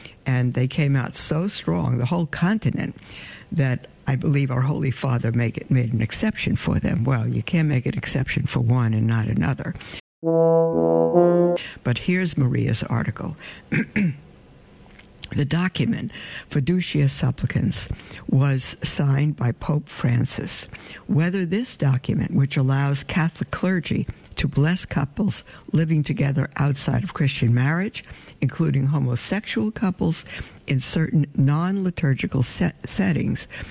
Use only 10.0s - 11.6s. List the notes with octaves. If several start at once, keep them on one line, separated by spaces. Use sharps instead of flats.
E3
E2
F3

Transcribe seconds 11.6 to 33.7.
But here's Maria's article. The document, Fiducia Supplicans, was signed by Pope Francis. Whether this document, which allows Catholic clergy to bless couples living together outside of Christian marriage, including homosexual couples in certain non liturgical set- settings,